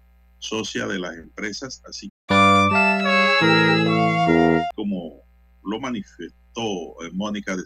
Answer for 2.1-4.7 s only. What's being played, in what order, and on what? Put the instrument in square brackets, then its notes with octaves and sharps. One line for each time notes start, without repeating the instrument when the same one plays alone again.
[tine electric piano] G2 B4 D5 [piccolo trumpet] F5 [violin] D6
[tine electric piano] G3 F5 [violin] E5 E7 [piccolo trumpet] A5
[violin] G#4 E6 [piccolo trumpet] C#5
[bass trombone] A2 [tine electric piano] E3 [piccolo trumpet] A#4
[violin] F5 [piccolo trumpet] C#6
[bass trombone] E2 [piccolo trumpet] A#4